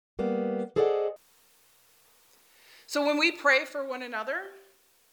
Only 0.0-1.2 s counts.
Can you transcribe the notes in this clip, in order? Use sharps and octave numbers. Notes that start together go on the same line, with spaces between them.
G3 A#3 B3
G#4 A4 C5 D5 D#5 F#5